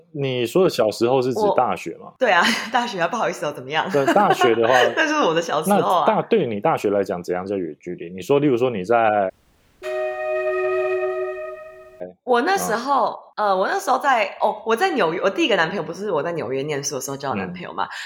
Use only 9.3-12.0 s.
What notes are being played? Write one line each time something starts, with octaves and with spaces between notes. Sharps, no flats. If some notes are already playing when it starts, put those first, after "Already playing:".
F#4 D#5